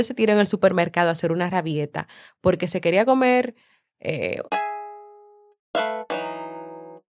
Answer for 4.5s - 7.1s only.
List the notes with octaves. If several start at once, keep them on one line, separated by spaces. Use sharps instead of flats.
G#4 E5 G#5
A3 B4 E5 F5
E3 F#3 D#4